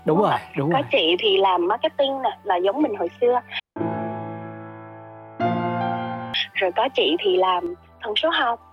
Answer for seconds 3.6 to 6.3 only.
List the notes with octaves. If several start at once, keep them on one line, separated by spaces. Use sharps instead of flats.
A2 E3
A#2 F3 F5
G5